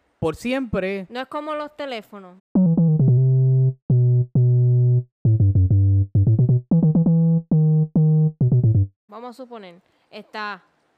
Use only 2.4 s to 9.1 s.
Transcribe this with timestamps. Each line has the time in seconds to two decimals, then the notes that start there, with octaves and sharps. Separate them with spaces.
2.55 F#3
2.66 E3
2.77 E3
2.88 D#3
2.99 C3
3.08 B2
3.17 C3
3.90 B2
4.35 B2
5.25 A2
5.40 G2
5.55 F#2
5.71 G2
6.15 G2
6.27 A2
6.39 B2
6.49 B2
6.71 E3
6.83 D#3
6.95 E3
7.06 E3
7.51 D#3
7.96 D#3
8.41 B2
8.52 B2
8.64 A2
8.75 G2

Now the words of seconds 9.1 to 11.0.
Vamos a suponer. Está